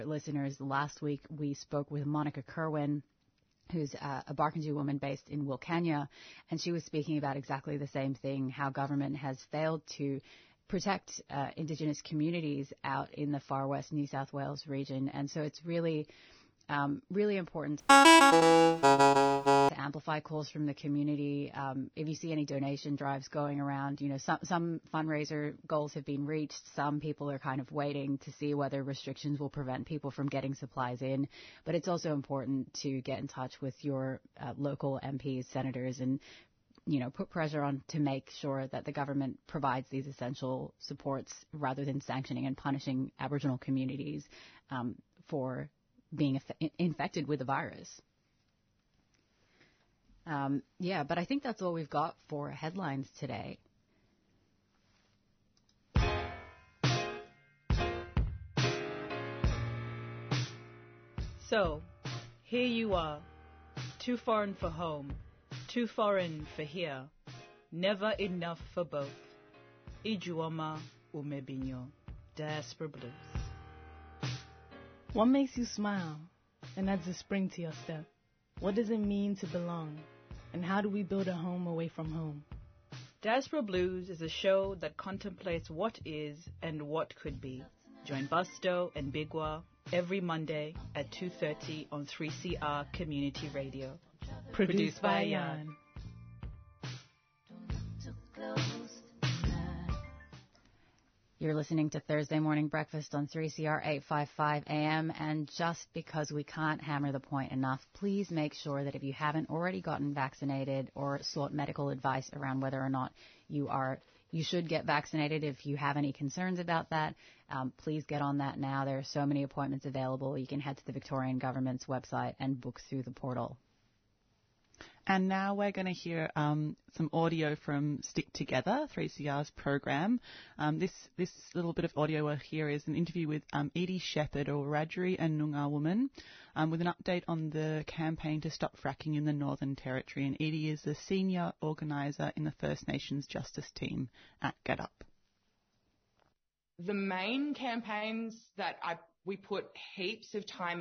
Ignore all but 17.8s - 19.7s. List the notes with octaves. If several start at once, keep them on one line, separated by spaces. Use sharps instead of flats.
C#4
E4
C#4
E3
E3
C#3
C#3
C#3
C#3